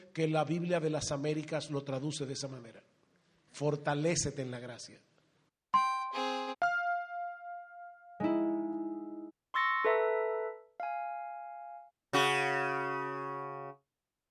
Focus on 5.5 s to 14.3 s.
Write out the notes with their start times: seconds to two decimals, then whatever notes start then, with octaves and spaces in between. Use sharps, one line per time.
5.74 G5 C6
6.13 C4 G#4
6.62 F5 F6
8.20 G#3 D#4 E4
9.54 C6 C#6 E6 A6 A#6 C#7
9.85 A4 B4 E5 A#5
10.80 F5 G#5
12.13 C#3 F#4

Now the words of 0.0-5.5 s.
que la Biblia de las Américas lo traduce de esa manera. Fortalécete en la gracia.